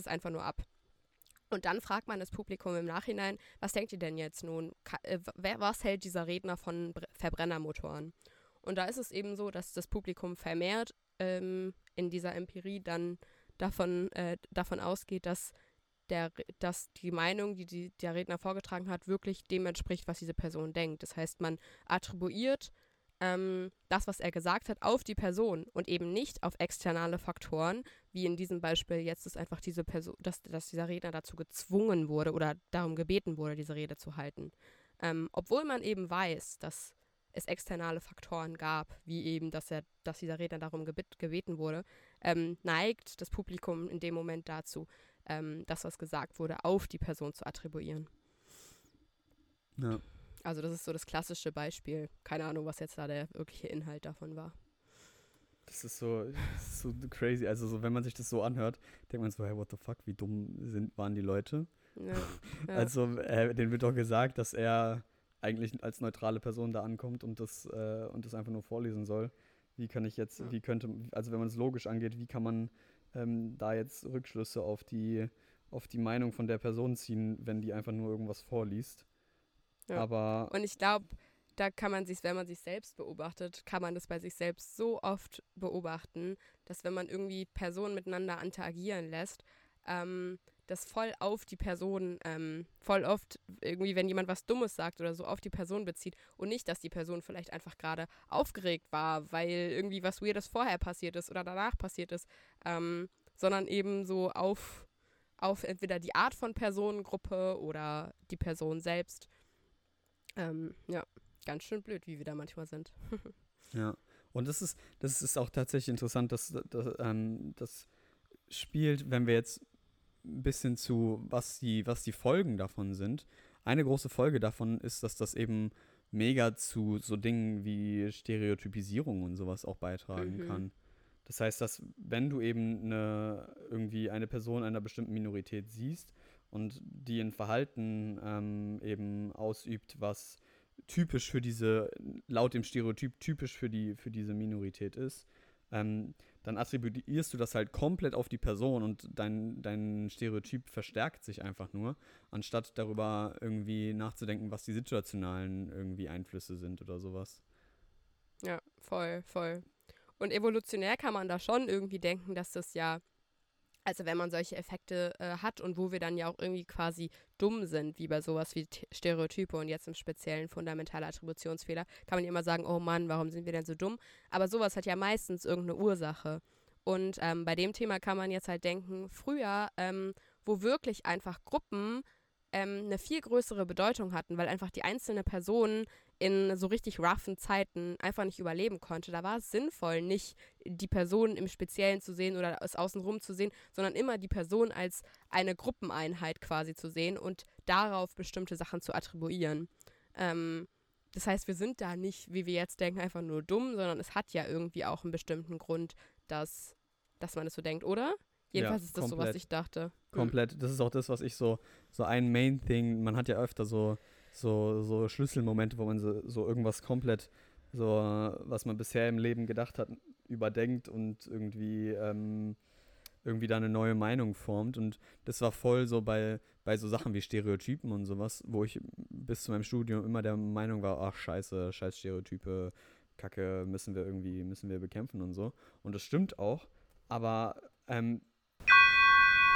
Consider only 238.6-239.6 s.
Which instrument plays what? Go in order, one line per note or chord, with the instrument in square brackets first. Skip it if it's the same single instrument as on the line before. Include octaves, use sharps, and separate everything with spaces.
[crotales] C#6 F#6 G6 B6 D#7